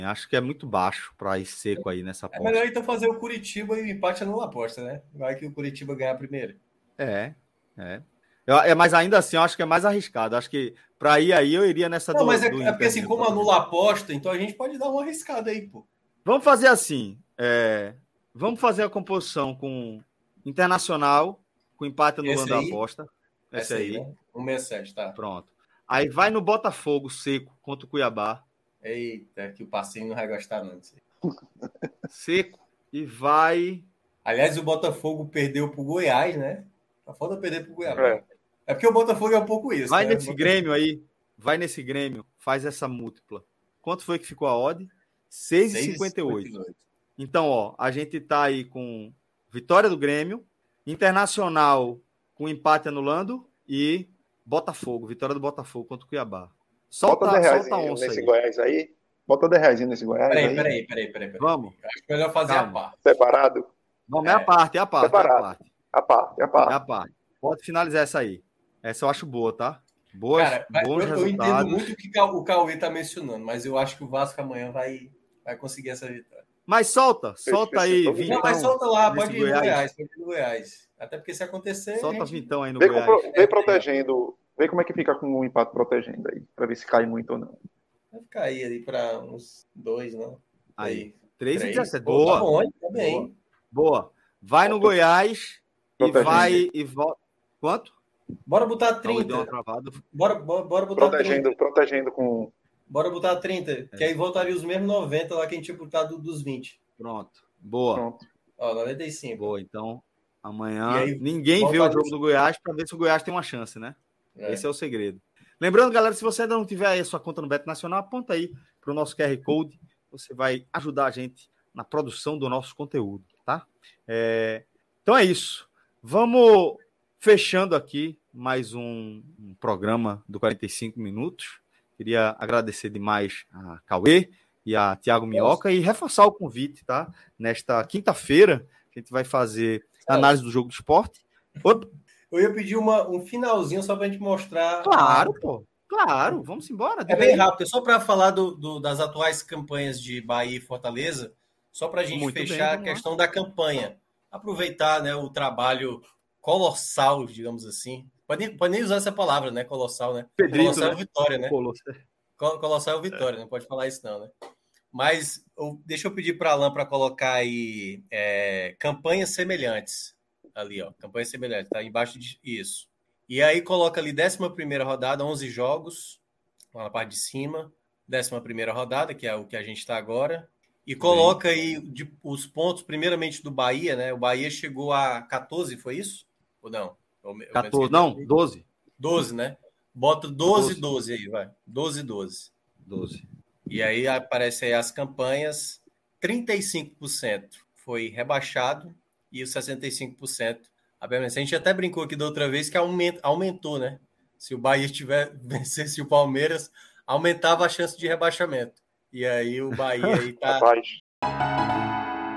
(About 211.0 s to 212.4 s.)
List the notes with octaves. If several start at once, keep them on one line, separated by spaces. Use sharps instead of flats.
C#2 G#5 B5
C#3 F#5 A5
A2 G#5 B5
F#5 A5
A2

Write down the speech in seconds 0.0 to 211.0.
Acho que é muito baixo para ir seco aí nessa aposta. É melhor então fazer o Curitiba e o empate anula a aposta, né? Vai que o Curitiba ganhar primeiro. É, é. Eu, é, mas ainda assim, eu acho que é mais arriscado. Acho que para ir aí eu iria nessa Não, do, mas é, é porque assim, como anula a aposta, então a gente pode dar uma arriscada aí, pô. Vamos fazer assim. É, Vamos fazer a composição com Internacional, com empate no da aposta. Esse aí. aí. Né? 167, tá. Pronto. Aí vai no Botafogo seco contra o Cuiabá. Eita, que o passinho não vai gostar, não. Seco. E vai. Aliás, o Botafogo perdeu pro Goiás, né? Tá foda perder pro Goiás. É. é porque o Botafogo é um pouco isso. Vai né? nesse Grêmio aí. Vai nesse Grêmio. Faz essa múltipla. Quanto foi que ficou a odd? 6,58. Então, ó, a gente tá aí com vitória do Grêmio, Internacional com empate anulando e Botafogo, vitória do Botafogo contra o Cuiabá. Solta, Bota solta a onça nesse aí. Goiás aí. Bota 10 reais nesse Goiás. Peraí, peraí, peraí, peraí, peraí. Vamos. Acho é melhor fazer Calma. a parte. Separado? Vamos, é, é a parte, é a parte. Separado. É a parte. A parte, a parte. É a parte. Pode finalizar essa aí. Essa eu acho boa, tá? Boa. Cara, bons eu, eu entendo muito o que o Cauê tá mencionando, mas eu acho que o Vasco amanhã vai, vai conseguir essa vitória. Mas solta, solta aí, Vintão. Não, mas solta lá, pode ir Goiás. no Goiás, pode ir no Goiás. Até porque se acontecer. Solta gente... Vintão aí no vê Goiás. Com, vê protegendo, vê como é que fica com o empate protegendo aí, para ver se cai muito ou não. Vai ficar aí ali para uns dois, não? Aí. 3 e 17. Boa. Tá bom, tá bem. Boa. Boa. Vai no Goiás protegendo. e vai e volta. Quanto? Bora botar 30. Bora, bora, bora botar protegendo, 30. Protegendo com Bora botar 30, é. que aí voltaria os mesmos 90 lá que a gente tinha botado dos 20. Pronto. Boa. Pronto. Ó, 95. Boa, então amanhã aí, ninguém vê o jogo do Goiás para ver se o Goiás tem uma chance, né? É. Esse é o segredo. Lembrando, galera, se você ainda não tiver aí a sua conta no Beto Nacional, aponta aí para o nosso QR Code. Você vai ajudar a gente na produção do nosso conteúdo, tá? tá? É, então é isso. Vamos fechando aqui mais um, um, programa do 45 minutos. Queria agradecer demais a Cauê e a Tiago Minhoca e reforçar o convite, tá? Nesta quinta-feira, a gente vai fazer análise do jogo do esporte. Opa. Eu ia pedir uma, um finalzinho só para a gente mostrar. Claro, a... pô. Claro, vamos embora. É bem rápido, é só para falar do, do, das atuais campanhas de Bahia e Fortaleza, só para a gente Muito fechar bem, a questão lá. da campanha. Aproveitar né, o trabalho colossal, digamos assim. Pode, pode nem usar essa palavra, né? Colossal, né? Pedrito, colossal né? é Vitória, né? Colossal. Colossal é Vitória, é. não pode falar isso, não, né? Mas eu, deixa eu pedir para a Alain para colocar aí é, campanhas semelhantes. Ali, ó. Campanhas semelhantes, tá embaixo de isso. E aí coloca ali 11 rodada, 11 jogos, lá na parte de cima. 11 rodada, que é o que a gente está agora. E coloca aí de, os pontos, primeiramente do Bahia, né? O Bahia chegou a 14, foi isso? Ou não? Ou, 14, não, 12. 12, né? Bota 12, 12, 12 aí, vai. 12, 12. 12. E aí aparece aí as campanhas, 35% foi rebaixado e os 65% a permanência. A gente até brincou aqui da outra vez que aumentou, né? Se o Bahia tiver vencesse o Palmeiras, aumentava a chance de rebaixamento. E aí o Bahia aí tá.